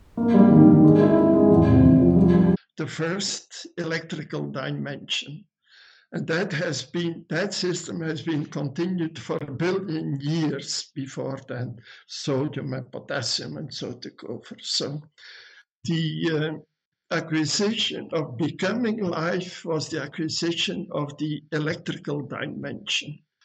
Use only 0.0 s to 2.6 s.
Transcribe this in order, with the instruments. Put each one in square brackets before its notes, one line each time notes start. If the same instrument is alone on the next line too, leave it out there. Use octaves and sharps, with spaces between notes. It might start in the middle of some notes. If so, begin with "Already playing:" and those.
[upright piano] A#3
G3
D#3
D#3
G#3
E4
E4
G#3
E2
C3
E2
F3
G3
G3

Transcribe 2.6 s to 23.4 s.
the first electrical dimension. And that has been that system has been continued for a billion years before then, sodium and potassium and so to go for. So the uh, acquisition of becoming life was the acquisition of the electrical dimension.